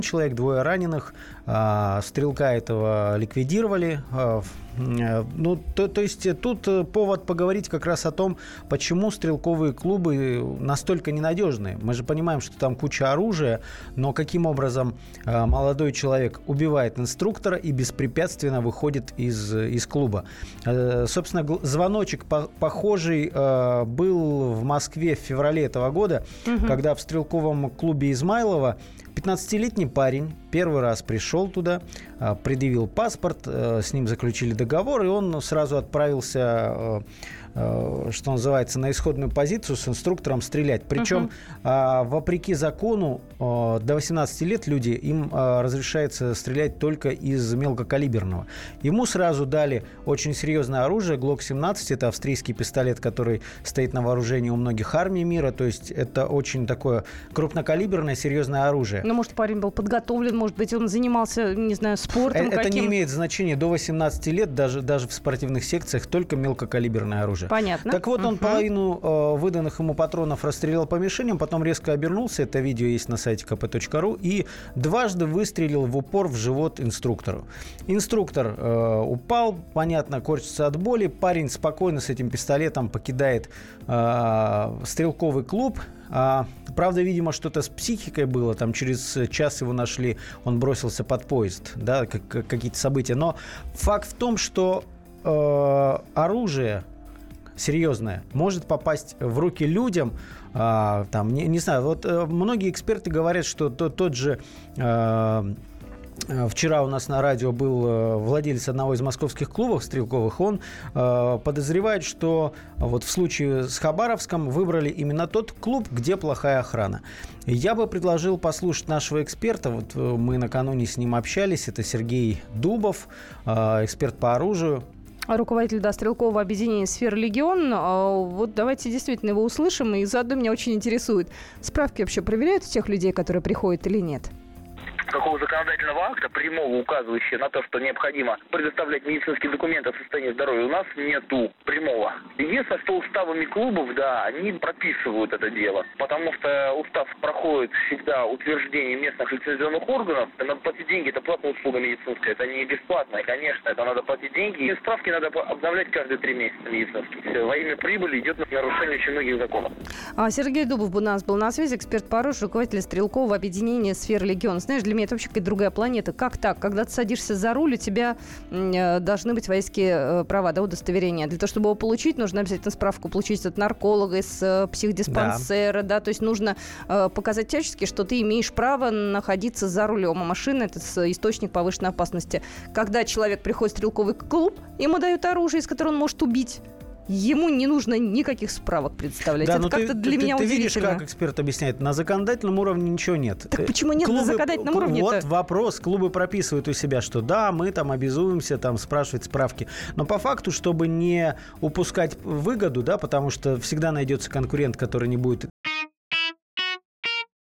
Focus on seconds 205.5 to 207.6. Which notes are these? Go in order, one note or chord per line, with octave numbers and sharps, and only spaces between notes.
D#4
E4
F#4
A#4